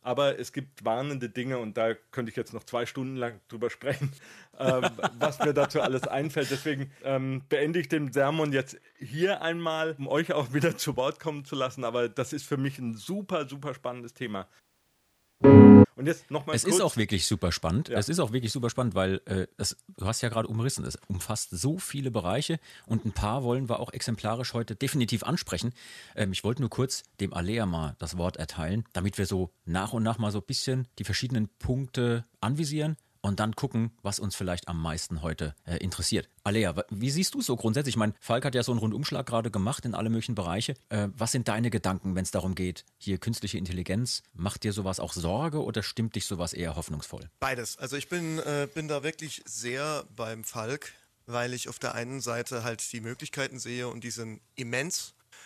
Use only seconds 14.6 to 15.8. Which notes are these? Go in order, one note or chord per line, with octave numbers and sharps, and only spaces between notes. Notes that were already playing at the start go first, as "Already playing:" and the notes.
G#2 C#3 G#3 B3